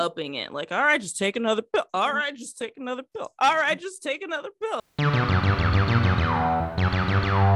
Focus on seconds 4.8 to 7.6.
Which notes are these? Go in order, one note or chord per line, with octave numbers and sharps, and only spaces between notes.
D3
B2
F#2
G2
E2
G2
A#2
F#2
E2
F#2
F#2
G2
G2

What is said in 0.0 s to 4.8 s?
upping it. Like, all right, just take another pill. All right, just take another pill. All right, just take another pill.